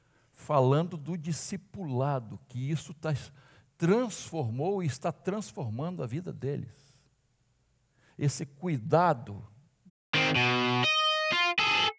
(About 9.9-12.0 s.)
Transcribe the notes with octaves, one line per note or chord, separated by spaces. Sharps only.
D#3 C4
B2
D#5
F4
G#4 A4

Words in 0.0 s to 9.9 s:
falando do discipulado, que isso está transformou e está transformando a vida deles. Esse cuidado